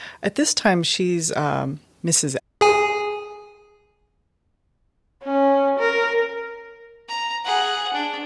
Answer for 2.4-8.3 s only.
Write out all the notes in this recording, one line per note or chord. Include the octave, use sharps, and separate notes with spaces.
G#4 G#5
C#4
A#4
A#5
G#4 F#5
D4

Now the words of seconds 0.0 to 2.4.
At this time, she's um, Mrs.